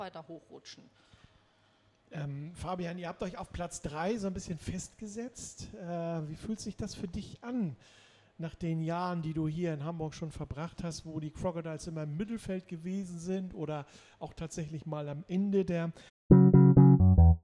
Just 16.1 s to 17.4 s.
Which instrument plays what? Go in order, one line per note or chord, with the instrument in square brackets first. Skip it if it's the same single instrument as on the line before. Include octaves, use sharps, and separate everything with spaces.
[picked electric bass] C#3 F#3
C#3 F#3
C#3 F#3
F#2
E2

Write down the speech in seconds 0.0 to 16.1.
weiter hochrutschen. Ähm, Fabian, ihr habt euch auf Platz 3 so ein bisschen festgesetzt. Äh, wie fühlt sich das für dich an, nach den Jahren, die du hier in Hamburg schon verbracht hast, wo die Crocodiles immer im Mittelfeld gewesen sind oder auch tatsächlich mal am Ende der